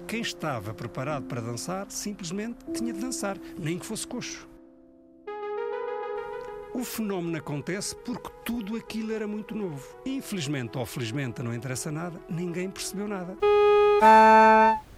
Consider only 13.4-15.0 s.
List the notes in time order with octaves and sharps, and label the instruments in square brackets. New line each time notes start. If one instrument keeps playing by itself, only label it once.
[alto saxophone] G#4
[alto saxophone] A3 [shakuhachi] A5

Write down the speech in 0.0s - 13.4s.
Quem estava preparado para dançar simplesmente tinha de dançar, nem que fosse coxo. O fenómeno acontece porque tudo aquilo era muito novo. Infelizmente ou felizmente, não interessa nada, ninguém percebeu nada.